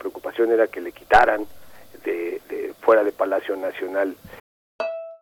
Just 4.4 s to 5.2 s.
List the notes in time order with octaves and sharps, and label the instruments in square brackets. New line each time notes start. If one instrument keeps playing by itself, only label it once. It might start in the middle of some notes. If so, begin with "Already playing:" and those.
[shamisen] E5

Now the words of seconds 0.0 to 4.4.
preocupación era que le quitaran de, de fuera de Palacio Nacional